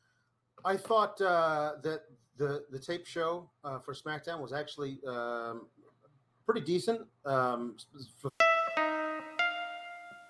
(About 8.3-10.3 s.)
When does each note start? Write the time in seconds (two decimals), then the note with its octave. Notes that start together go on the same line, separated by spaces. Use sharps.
8.40 E5
8.77 D#4
9.39 F5